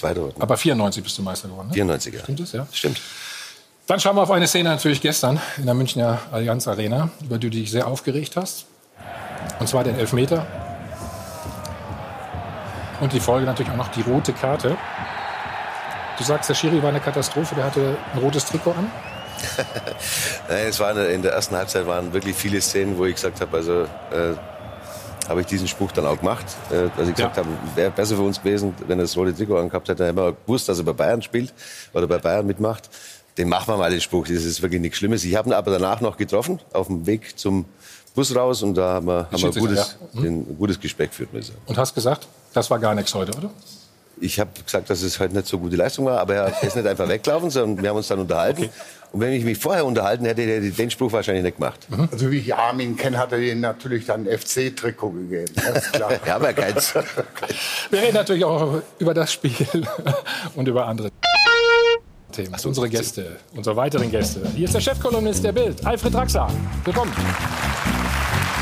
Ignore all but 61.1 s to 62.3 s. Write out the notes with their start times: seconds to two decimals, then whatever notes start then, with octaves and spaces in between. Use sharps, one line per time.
61.25 F5
61.36 G#5
61.47 A#4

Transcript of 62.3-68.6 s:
Themen. unsere Gäste, unsere weiteren Gäste. Hier ist der Chefkolumnist der Bild, Alfred Draxler. Willkommen.